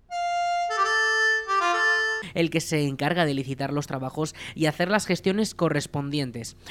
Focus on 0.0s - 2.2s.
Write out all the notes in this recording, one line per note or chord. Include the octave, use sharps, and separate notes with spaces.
F5
A4
G4
A4
G4
F4
A4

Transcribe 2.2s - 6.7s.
el que se encarga de licitar los trabajos y hacer las gestiones correspondientes.